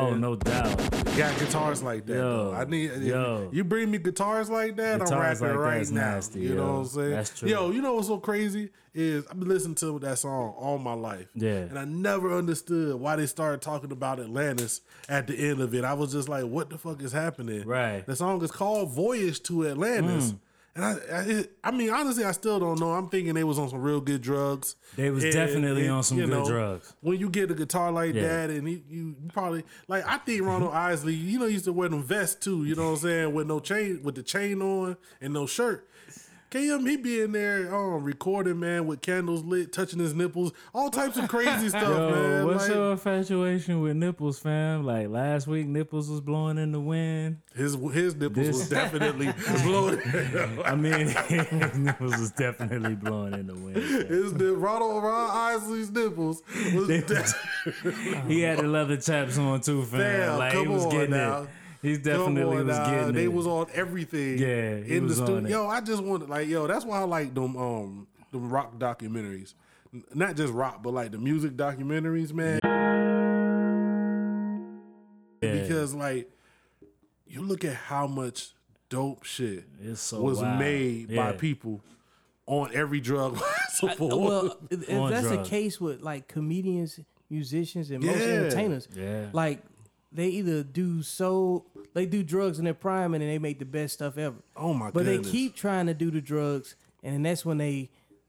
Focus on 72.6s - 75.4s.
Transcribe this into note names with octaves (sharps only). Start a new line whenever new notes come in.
G#3 F4 A#4 G#5